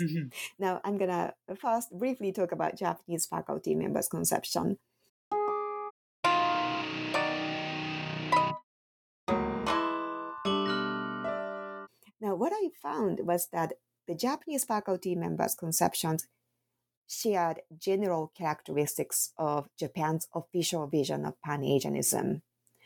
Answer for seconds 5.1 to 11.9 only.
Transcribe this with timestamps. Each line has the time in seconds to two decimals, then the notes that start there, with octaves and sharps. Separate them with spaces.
5.31 G#4
5.48 D6
6.25 B1 D#3 F4
7.14 D#4 F#4 D5
8.32 D#5 B5
9.28 D1 C#2 F#3 A#3 D#6
9.66 E3 G#3 E4 A5 C6 D6 F#6
10.45 G3 A3 D4 A5 D6 F#7
10.66 B2 F6 F#6 A#6 F#7
11.24 D5 E5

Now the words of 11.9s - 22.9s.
Now, what I found was that the Japanese faculty members' conceptions shared general characteristics of Japan's official vision of Pan-Asianism